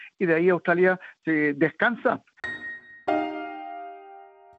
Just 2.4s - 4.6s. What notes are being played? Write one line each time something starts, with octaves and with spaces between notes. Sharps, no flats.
A#6
D#4 G4 D#5 F5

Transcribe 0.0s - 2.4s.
y de ahí Australia se descansa